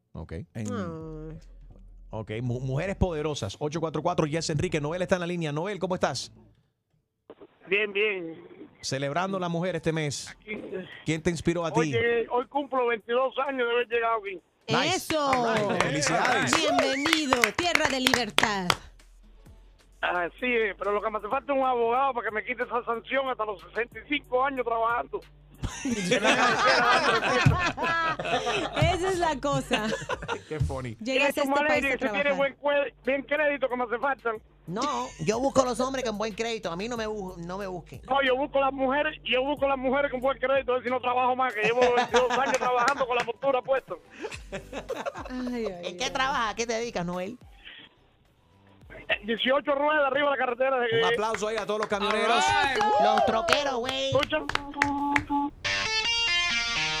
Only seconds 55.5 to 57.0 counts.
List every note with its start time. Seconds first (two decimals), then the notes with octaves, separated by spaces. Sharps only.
55.65 G2
55.86 A4
56.05 A#4
56.28 F4
56.50 A#3
56.76 D#3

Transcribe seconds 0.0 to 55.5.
Ok. En- Ok, mu- mujeres poderosas. 844 Yes Enrique. Noel está en la línea. Noel, ¿cómo estás? Bien, bien. Celebrando la mujer este mes. ¿Quién te inspiró a ti? Oye, hoy cumplo 22 años de haber llegado aquí. Eso. All right. Felicidades. Bienvenido, tierra de libertad. Así es, pero lo que me hace falta es un abogado para que me quite esa sanción hasta los 65 años trabajando. Esa es la cosa. Qué funny. Llegas a este país a tiene buen, bien crédito que me hace falta. No, yo busco los hombres con buen crédito. A mí no me, bu- no me busquen. No, yo busco las mujeres, yo busco las mujeres con buen crédito, a ver si no trabajo más, que llevo 22 años trabajando con la postura puesta. ¿En qué trabajas? ¿A qué te dedicas, Noel? 18 ruedas arriba de la carretera. Un aplauso ahí a todos los camioneros. Los troqueros, güey.